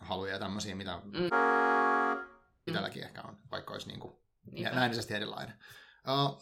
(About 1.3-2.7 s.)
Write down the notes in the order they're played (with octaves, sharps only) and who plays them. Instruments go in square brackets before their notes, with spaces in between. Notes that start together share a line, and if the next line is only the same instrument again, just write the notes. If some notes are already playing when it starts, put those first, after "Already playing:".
[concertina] A#3 C#4 F#4 G#4 A#4